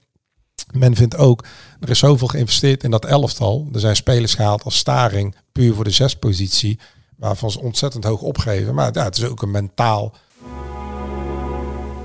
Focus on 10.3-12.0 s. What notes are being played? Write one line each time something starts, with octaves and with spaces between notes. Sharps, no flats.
C#2 B2 G#3 B3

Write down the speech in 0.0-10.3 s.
Men vindt ook, er is zoveel geïnvesteerd in dat elftal. Er zijn spelers gehaald als Staring, puur voor de zespositie. Waarvan ze ontzettend hoog opgeven. Maar ja, het is ook een mentaal